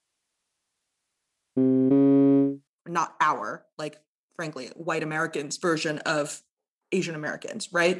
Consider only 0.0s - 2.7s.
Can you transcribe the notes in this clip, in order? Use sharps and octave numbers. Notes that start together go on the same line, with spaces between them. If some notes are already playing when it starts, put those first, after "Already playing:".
C3
C#3